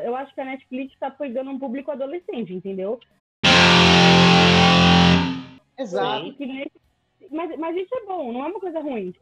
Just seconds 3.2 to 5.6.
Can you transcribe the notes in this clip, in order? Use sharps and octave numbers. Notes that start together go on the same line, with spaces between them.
F2 C3